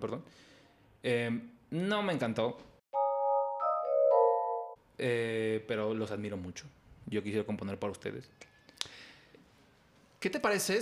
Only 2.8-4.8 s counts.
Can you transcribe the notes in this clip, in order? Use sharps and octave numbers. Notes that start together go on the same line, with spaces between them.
C#5 G#5 A#5 D#6
D5 D#5 F5 D#6 E6
B4 C#5 D#5
A#4 C5 F5 A5 B5